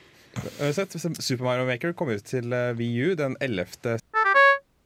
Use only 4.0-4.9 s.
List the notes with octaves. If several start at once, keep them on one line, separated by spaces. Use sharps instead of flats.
A4
G4
C#5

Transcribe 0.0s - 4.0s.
Uansett, Super Mario Maker kommer ut til VU Wii U den 11.